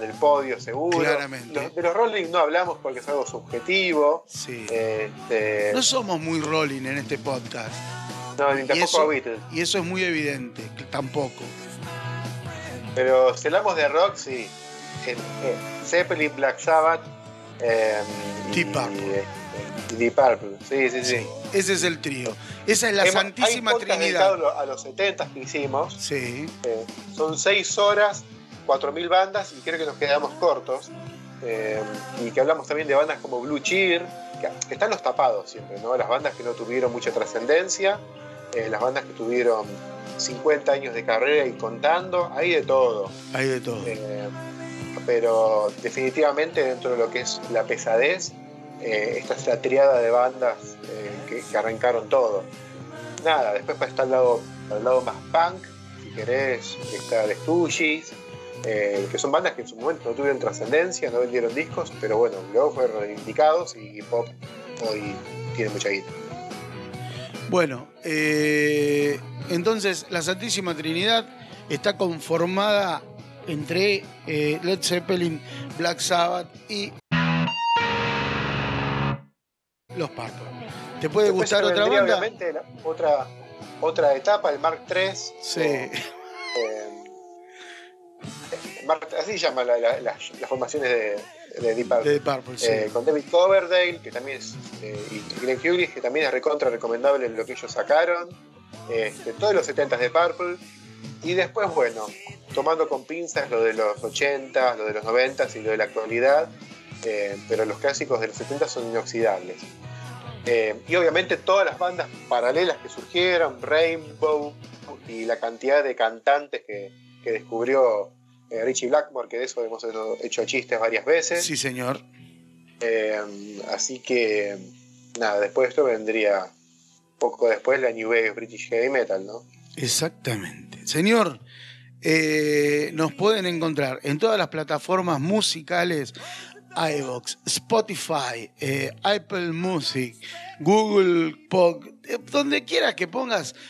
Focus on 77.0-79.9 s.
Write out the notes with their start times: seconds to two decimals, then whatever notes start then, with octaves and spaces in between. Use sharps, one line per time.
77.12 E2
77.48 A#5
77.77 C#2 A#4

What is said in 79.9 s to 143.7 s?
los Purple. ¿Te puede Después gustar otra banda? Obviamente, la- otra, otra etapa, el Mark III. Sí, Eh, Mark- así se llaman la- la- las, las formaciones de, de Deep Purple. de Purple, sí. Eh, con David Coverdale, que también es, eh, y Glenn Hughes, que también es recontra recomendable lo que ellos sacaron. Este, todos los 70s de Purple. Y después, bueno, tomando con pinzas lo de los 80s, lo de los 90s y lo de la actualidad. eh, pero los clásicos de los 70 son inoxidables. Y obviamente todas las bandas paralelas que surgieron, Rainbow y la cantidad de cantantes que, que descubrió eh, Richie Blackmore, que de eso hemos hecho chistes varias veces. Sí, señor. Eh, así que, nada, después de esto vendría poco después la New Wave British Heavy Metal, ¿no? Exactamente. Señor, eh, nos pueden encontrar en todas las plataformas musicales, iVoox, Spotify, eh, Apple Music, Google Pod, eh, donde quieras que pongas